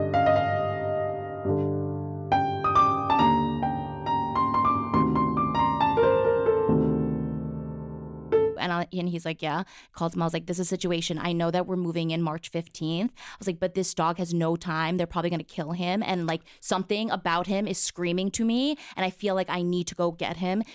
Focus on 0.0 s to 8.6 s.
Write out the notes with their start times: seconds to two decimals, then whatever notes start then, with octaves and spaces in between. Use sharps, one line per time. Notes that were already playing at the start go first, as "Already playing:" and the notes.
Already playing: G2 D3 D#5
0.14 F5
0.26 D#5
0.36 F5
1.45 G2 D3
2.32 G5
2.64 D#6
2.75 D6
3.10 A5
3.19 D#2 D3 A#5
3.63 G5
4.06 A#5
4.35 C6
4.54 C6
4.65 D6
4.93 D2 C3 D#3 C6
5.15 C6
5.37 D6
5.55 A#5
5.59 C6
5.81 A5
5.97 A#4
6.03 C5
6.25 A#4
6.46 A4
6.68 D2 C3 D#3
8.32 A4